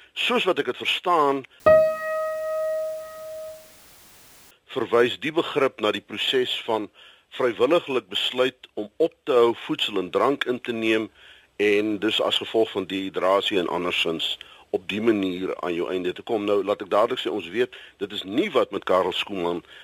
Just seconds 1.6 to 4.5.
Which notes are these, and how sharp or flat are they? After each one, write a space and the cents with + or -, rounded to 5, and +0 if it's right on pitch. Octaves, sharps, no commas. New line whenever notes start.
D#5 +20